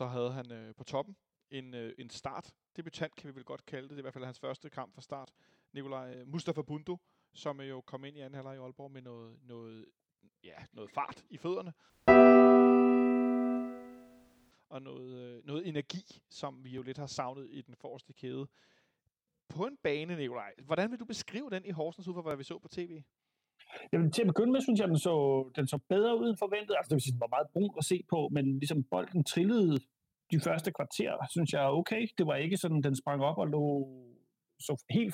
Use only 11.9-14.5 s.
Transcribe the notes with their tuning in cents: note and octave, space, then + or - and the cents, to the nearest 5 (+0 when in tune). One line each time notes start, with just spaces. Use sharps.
B3 +0 G4 +0 E5 -15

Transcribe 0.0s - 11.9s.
så havde han øh, på toppen en, øh, en start debutant, kan vi vel godt kalde det. Det er i hvert fald hans første kamp fra start. Nikolaj øh, Mustafa Bundo, som øh, jo kom ind i anden halvleg i Aalborg med noget, noget, ja, noget fart i fødderne